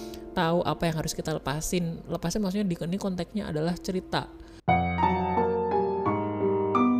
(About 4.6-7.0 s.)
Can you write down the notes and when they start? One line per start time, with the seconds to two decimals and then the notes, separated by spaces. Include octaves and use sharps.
4.68 F2 F#5
4.98 A#5
5.03 F#3 A5
5.37 A#3 A5
5.71 G3 G#5
6.06 G#2 C#6
6.40 G3
6.75 B3 D6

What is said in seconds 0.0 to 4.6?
tahu apa yang harus kita lepasin. Lepasin maksudnya di ini konteksnya adalah cerita.